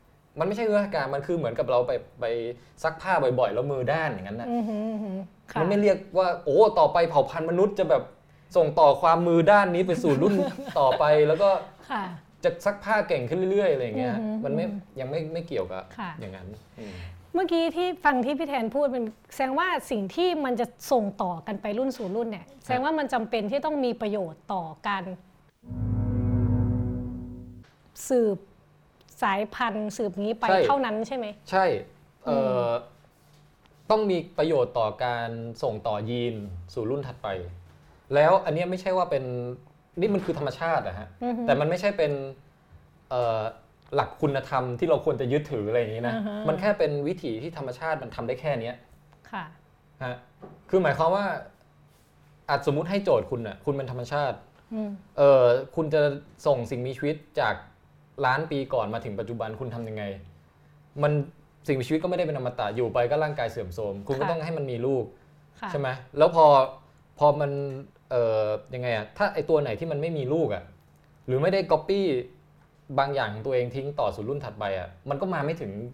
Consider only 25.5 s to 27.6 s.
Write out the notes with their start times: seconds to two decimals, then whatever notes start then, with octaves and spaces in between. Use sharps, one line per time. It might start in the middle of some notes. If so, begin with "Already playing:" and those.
25.66 G#1 F#2 B2 F#3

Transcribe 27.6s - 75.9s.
สืบสายพันธุ์สืบนี้ไปใช่เท่านั้นใช่ไหมใช่เอ่ออต้องมีประโยชน์ต่อการส่งต่อยีนสู่รุ่นถัดไปแล้วอันเนี้ยไม่ใช่ว่าเป็นนี่มันคือธรรมชาติอะฮะอือฮึแต่มันไม่ใช่เป็นเอ่อหลักคุณธรรมที่เราควรจะยึดถืออะไรอย่างนี้นะอือฮึมันแค่เป็นวิถีที่ธรรมชาติมันทำได้แค่เนี้ยค่ะฮะคือหมายความว่าอาจสมมุติให้โจทย์คุณอะคุณเป็นธรรมชาติอืมเออคุณจะส่งสิ่งมีชีวิตจากล้านปีก่อนมาถึงปัจจุบันคุณทำยังไงมันสิ่งมีชีวิตก็ไม่ได้เป็นอมตะอยู่ไปก็ร่างกายเสื่อมโทรมคุณก็ค่ะต้องให้มันมีลูกค่ะใช่ไหมแล้วพอพอมันเอ่อยังไงอะถ้าไอตัวไหนที่มันไม่มีลูกอะหรือไม่ได้ก๊อปปี้บางอย่างของตัวเองทิ้งต่อสู่รุ่นถัดไปอะมันก็มาไม่ถึง